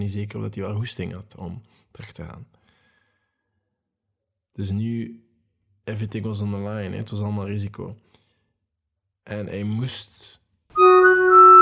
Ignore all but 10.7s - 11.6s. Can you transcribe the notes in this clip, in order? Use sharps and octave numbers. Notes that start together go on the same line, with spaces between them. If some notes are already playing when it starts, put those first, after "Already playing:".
F#4 D#6
F#6
F#4
E6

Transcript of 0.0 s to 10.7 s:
niet zeker dat hij wel hoesting had om terug te gaan. Dus nu, everything was on the line, het was allemaal risico. En hij moest